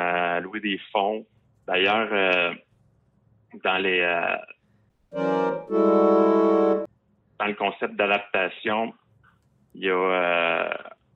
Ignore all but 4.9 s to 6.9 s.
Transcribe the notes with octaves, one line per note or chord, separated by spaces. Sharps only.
E3 F#3 C#4 A#4 C5 D5
G3 G#3 E4 F#4 A4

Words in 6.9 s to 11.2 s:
dans le concept d'adaptation, il y a euh,